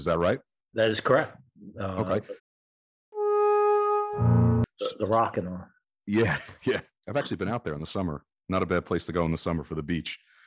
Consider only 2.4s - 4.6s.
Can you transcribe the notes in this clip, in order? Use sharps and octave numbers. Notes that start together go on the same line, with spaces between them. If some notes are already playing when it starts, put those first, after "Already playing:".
G#4
F2 A#2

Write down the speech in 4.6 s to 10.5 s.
The, the rock and all. Yeah. Yeah. I've actually been out there in the summer. Not a bad place to go in the summer for the beach.